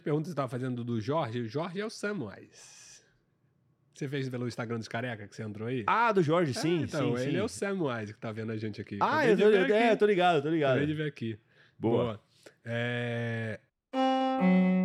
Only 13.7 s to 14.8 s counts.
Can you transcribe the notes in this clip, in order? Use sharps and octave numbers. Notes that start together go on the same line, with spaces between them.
C4
F#3